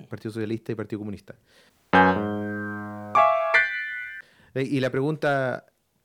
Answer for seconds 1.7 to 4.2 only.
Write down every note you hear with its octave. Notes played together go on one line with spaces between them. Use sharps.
F#2 F#4 B4 G#5 G6
G#2
E5 F5 G#5 C#6 D6
F#6 G6 A6 B6 C7 D7